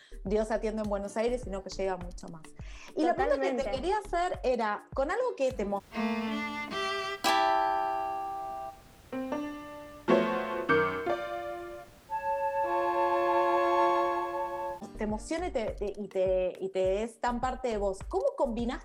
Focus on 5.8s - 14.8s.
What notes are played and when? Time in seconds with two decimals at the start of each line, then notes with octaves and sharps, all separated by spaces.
5.91 A3 A#3
6.30 D4
6.71 G4 E5
7.24 E4 G4 E5 A5
9.12 C4
9.32 D4
10.08 F3 A3 B3 F#4 C5 C#5
10.69 F#2 D#3 D6 G6 C#7
11.06 F4 D5
12.09 C#5 A5
12.65 F4 C#6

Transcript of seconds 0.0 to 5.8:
Dios atiende en Buenos Aires, sino que llega mucho más. Y la pregunta que te quería hacer era, con algo que te,